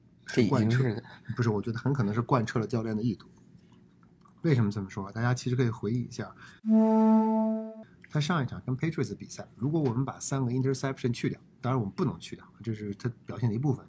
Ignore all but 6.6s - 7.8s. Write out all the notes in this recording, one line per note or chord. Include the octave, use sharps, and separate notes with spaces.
A3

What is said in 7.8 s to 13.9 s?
他上一场跟 Patriots 比赛，如果我们把三个 interception 去掉，当然我们不能去掉，这是他表现的一部分。